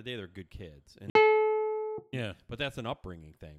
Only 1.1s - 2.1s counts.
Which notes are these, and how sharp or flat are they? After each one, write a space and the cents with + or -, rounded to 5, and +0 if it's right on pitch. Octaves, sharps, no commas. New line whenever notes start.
A4 -30